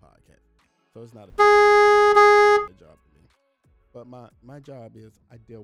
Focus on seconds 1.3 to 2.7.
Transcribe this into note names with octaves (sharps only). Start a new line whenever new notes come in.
G#4
G#4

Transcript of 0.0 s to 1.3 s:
podcast, so it's not